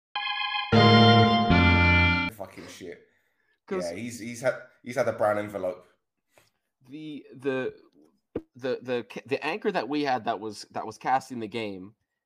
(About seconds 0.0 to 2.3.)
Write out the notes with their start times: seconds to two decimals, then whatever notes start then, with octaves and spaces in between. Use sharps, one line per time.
0.16 G#5 C6
0.72 D2 A2 G#3 A#4 F5 C6
1.50 F2 D4 F6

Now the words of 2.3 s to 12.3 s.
fucking shit. Yeah, he's he's had he's had a brown envelope. The the the the the anchor that we had that was that was casting the game